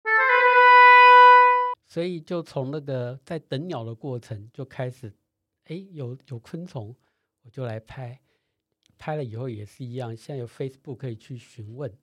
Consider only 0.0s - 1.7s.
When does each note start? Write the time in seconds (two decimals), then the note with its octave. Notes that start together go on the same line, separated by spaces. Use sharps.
0.06 A4
0.19 C5
0.30 B4
0.42 B4
0.55 B4